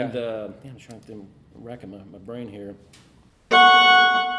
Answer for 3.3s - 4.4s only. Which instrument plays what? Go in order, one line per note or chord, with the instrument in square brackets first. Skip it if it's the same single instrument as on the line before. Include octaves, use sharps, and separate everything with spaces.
[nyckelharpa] F#5 C#6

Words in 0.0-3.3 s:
and uh, yeah, I'm trying to I'm racking my, my brain here.